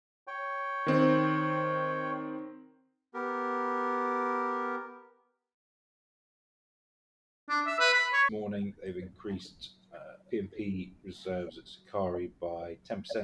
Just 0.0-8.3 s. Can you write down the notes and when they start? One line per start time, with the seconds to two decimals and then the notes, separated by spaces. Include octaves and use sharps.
0.27 C#5 G5
0.86 D#3 C4
3.14 B3 G4 A#4
7.49 D4
7.67 E5
7.80 B4
7.94 B5
8.13 C#5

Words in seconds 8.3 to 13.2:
morning. They've increased P&P reserves at Sukari by 10%